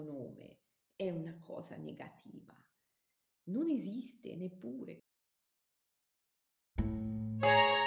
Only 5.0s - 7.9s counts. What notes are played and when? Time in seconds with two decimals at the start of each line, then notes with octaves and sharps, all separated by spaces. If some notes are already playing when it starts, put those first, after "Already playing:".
6.78 A2
7.43 G#4 C#5 A#5